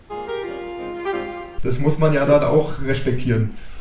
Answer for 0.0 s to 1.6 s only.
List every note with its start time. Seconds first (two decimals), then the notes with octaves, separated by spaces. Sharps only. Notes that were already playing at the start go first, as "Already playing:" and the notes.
0.10 G#2 G3 A#3 F4 G#4
0.27 G4 A#4
0.44 C3 D#3 G3 C#4 F4
0.78 C#3 G#3 C4 D#4
1.05 G4
1.12 G#2 G3 C4 F4